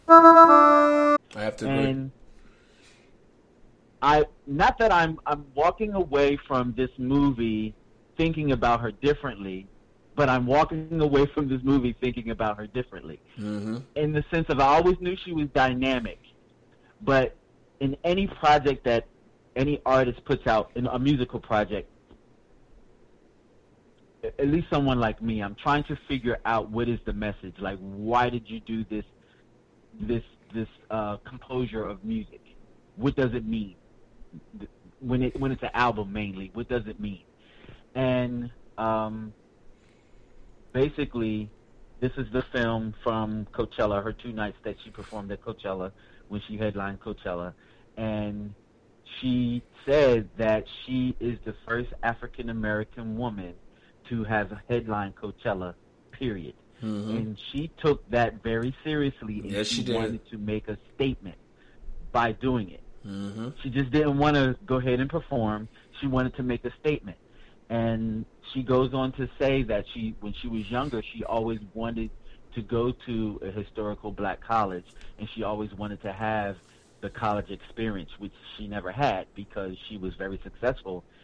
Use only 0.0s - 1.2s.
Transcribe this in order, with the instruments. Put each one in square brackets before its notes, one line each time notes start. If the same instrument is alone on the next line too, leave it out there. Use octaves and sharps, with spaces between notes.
[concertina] E4
E4
E4
D4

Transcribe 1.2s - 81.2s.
I have to agree. I not that I'm I'm walking away from this movie thinking about her differently, but I'm walking away from this movie thinking about her differently. Mm-hmm. In the sense of I always knew she was dynamic, but in any project that any artist puts out in a musical project, at least someone like me, I'm trying to figure out what is the message. Like, why did you do this? This this uh, composure of music. What does it mean? When it when it's an album mainly, what does it mean? And um, basically, this is the film from Coachella. Her two nights that she performed at Coachella when she headlined Coachella, and she said that she is the first African American woman to have headlined Coachella. Period. Mhm. And she took that very seriously, and Yes, she did. wanted to make a statement by doing it. Mm-hmm. She just didn't want to go ahead and perform. She wanted to make a statement. And she goes on to say that she, when she was younger, she always wanted to go to a historical black college, and she always wanted to have the college experience, which she never had because she was very successful